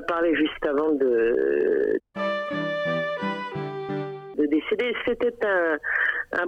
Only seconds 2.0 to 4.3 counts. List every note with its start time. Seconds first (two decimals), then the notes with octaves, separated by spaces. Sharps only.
2.16 G3 E4 A4 D5
2.51 E3 G3 D4 D5
2.85 E3 B3 G4
3.19 E3 G3 D4 G4 B4
3.54 D3 G3 E4 G4
3.88 D3 G3 D4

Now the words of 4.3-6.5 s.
de décéder. C'était un, un